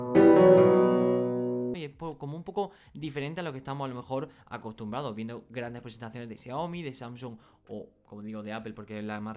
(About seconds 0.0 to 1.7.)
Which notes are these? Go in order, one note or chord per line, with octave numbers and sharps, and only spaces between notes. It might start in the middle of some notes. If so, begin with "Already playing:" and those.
Already playing: B2
E3 G3 B3
F#3
B2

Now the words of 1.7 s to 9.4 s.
Y es como un poco diferente a lo que estamos a lo mejor acostumbrados, viendo grandes presentaciones de Xiaomi, de Samsung o, como digo, de Apple, porque es la más